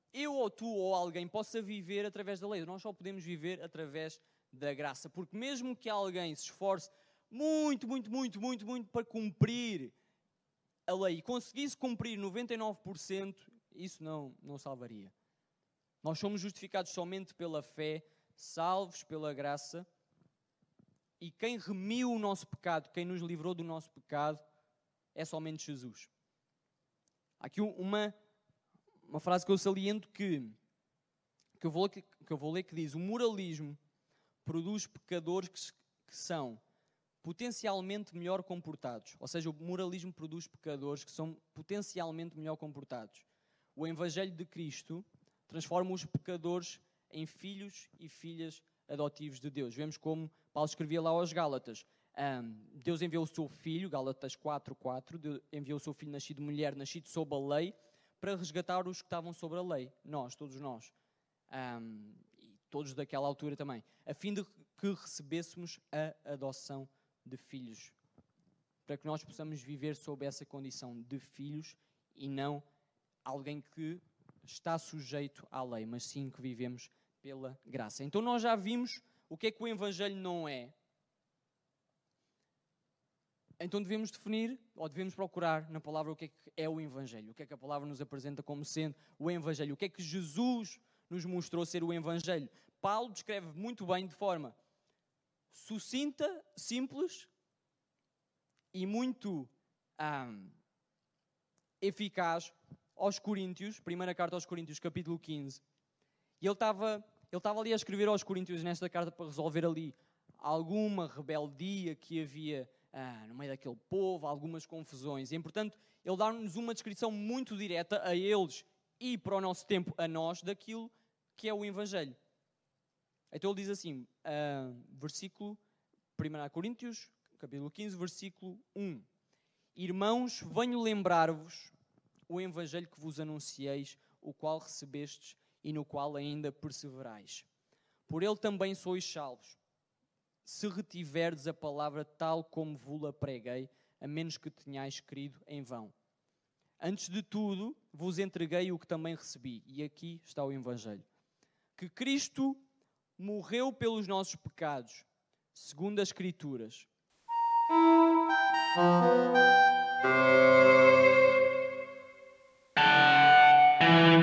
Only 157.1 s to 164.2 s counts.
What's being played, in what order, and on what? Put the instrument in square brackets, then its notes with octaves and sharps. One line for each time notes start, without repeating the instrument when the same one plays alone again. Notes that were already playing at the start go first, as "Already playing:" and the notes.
[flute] A#5
[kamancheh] E4
[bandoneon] G5
A#5
F3
B3
G5
[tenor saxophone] C3 [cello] C5 C#5
[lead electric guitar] F#5 A5
E3